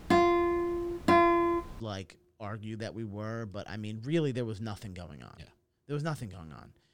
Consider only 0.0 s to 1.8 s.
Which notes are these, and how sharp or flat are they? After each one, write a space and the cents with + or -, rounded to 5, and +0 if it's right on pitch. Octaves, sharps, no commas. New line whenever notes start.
F4 -15
F4 -35